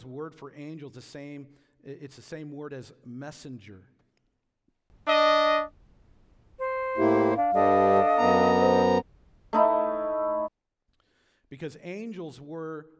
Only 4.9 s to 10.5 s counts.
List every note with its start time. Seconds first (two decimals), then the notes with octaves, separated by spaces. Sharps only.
5.08 D4 D#5
6.58 C5
6.98 A2 A#3 E4 G4
7.36 D4 F5
7.53 G2 G3 D4 A4 D#5
8.18 F#2 B3 A#5
8.61 C5
9.53 A3 D#4 E4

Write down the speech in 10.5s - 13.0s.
Because angels were